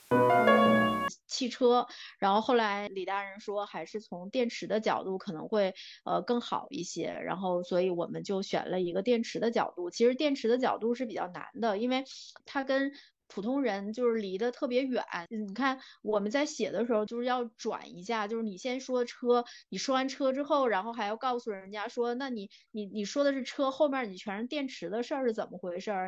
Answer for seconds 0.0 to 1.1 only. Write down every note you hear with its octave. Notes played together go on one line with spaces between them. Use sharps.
B2 B4
F5
A3
C#5
B1